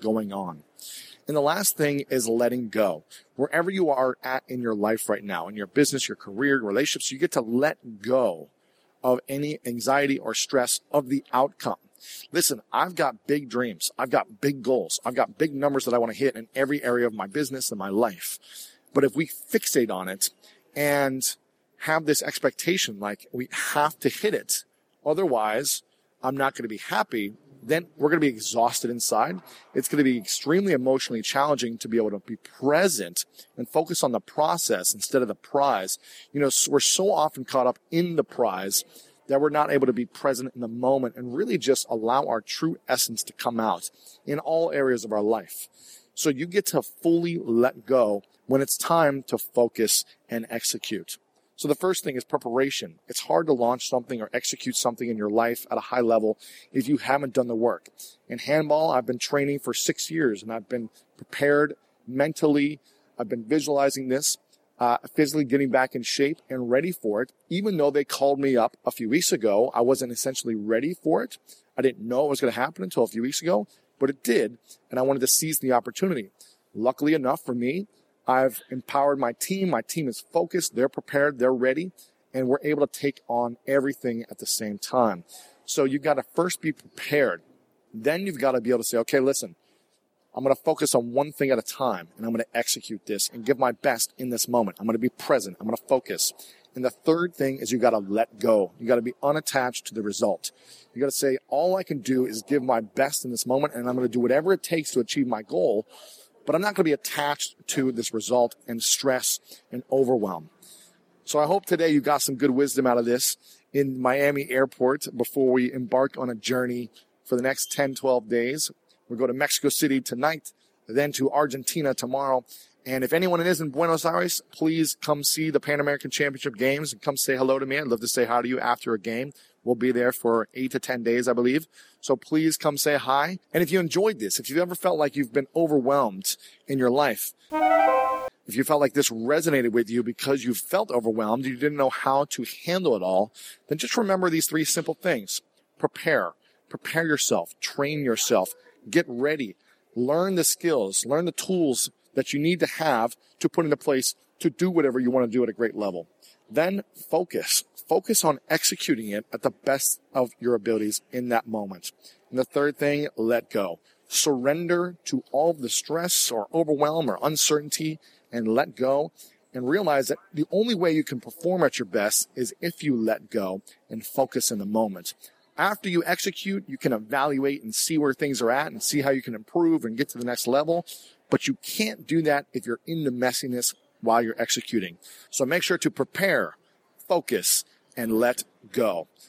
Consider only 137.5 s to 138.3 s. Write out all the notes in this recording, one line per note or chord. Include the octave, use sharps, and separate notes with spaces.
D#4
F#5
E5
G5
C5